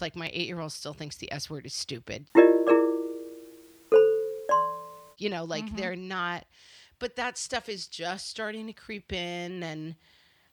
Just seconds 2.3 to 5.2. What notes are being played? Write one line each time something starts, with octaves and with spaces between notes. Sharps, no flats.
E4 F4 G4 A#4 D5 D#5
E4 G#4 A#4 D5 D6
A4 C5 B5
D5 C6